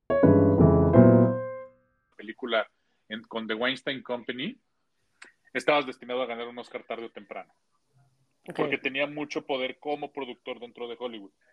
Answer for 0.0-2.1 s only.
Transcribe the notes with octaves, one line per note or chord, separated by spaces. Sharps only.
C#5
G2 E3 G#3 C#4 B4
F2 C#3 E3 G#3
A#2 F#3 B3 E4 C5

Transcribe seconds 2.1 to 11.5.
película en- con The Weinstein Company, estabas destinado a ganar un Oscar tarde o temprano. Porque tenía mucho poder como productor dentro de Hollywood.